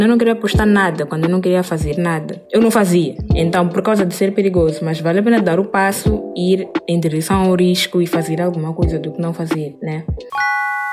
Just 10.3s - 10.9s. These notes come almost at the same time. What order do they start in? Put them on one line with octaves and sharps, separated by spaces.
C#6 G#5 F#6 B6